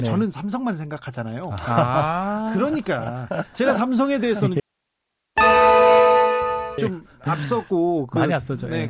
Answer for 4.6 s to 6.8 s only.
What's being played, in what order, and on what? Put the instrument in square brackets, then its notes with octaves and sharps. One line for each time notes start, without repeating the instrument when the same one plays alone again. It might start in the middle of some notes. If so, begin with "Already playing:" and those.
[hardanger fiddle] A3 B4 [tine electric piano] A5 D#6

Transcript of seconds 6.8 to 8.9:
좀 앞섰고 그, 많이 앞서죠, 네, 예.